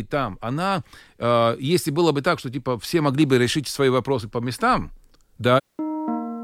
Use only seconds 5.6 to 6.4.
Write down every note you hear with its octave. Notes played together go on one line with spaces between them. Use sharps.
D#4
A#3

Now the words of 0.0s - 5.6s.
там, она, э, если было бы так, что типа все могли бы решить свои вопросы по местам, да,